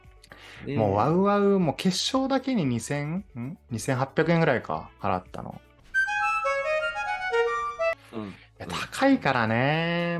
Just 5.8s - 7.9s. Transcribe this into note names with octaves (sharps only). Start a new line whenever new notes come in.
G6
G#5
E6
C#5
D#5
F6
G#5
F#5
F#5
A#4
D6
E5